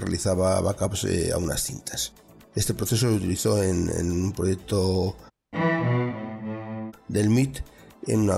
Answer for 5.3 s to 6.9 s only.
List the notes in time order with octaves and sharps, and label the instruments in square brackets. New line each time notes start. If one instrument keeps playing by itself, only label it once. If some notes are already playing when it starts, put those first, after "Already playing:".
[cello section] E3
B2
A2
A2